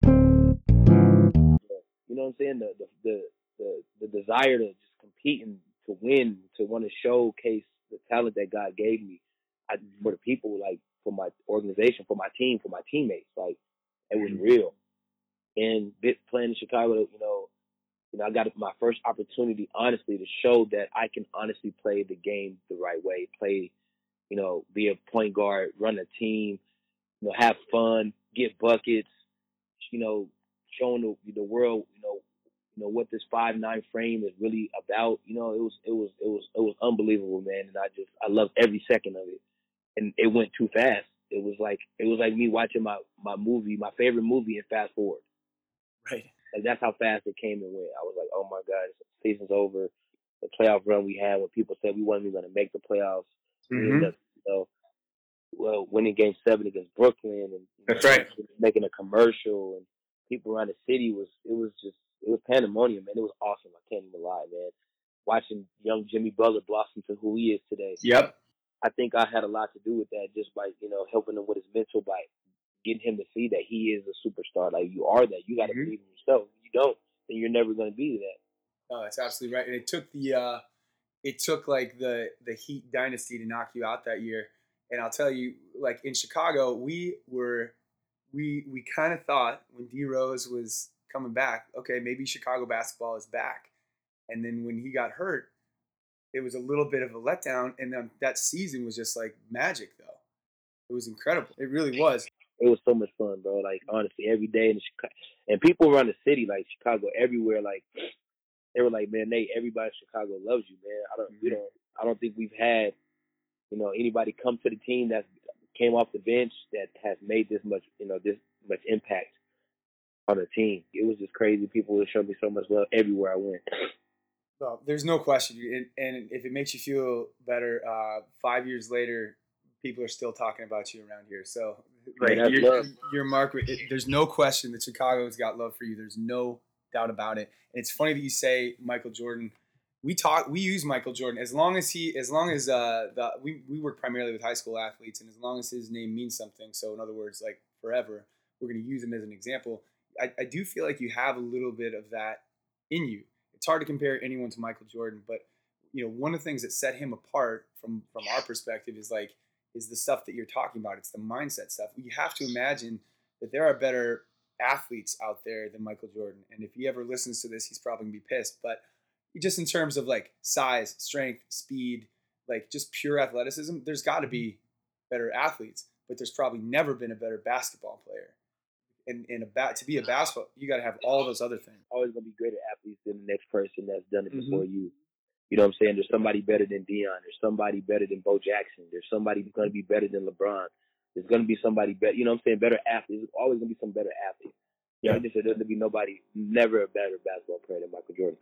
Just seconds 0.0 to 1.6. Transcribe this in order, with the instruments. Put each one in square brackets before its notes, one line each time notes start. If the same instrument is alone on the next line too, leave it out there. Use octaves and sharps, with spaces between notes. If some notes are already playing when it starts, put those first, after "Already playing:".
[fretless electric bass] D1 C4
A#1
G#2 C#3 E3 F3
D#2